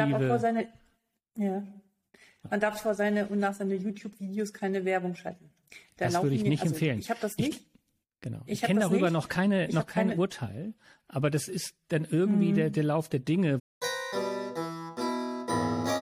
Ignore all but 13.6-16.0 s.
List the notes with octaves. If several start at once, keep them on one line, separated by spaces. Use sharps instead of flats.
B4 C5 G5 A#5
B2 G3
E3
B2 E4
A#1 E2 G#2 B5
F2 C#4 C#5 D#5 D6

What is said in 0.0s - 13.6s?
darf auch vor seine, ja, man darf vor seine und nach seine YouTube-Videos keine Werbung schalten. Da das würde ich nicht also empfehlen. Ich habe das nicht. Ich, Genau. Ich, ich kenne darüber nicht. noch keine, ich noch kein keine... Urteil, aber das ist dann irgendwie hm. der, der Lauf der Dinge,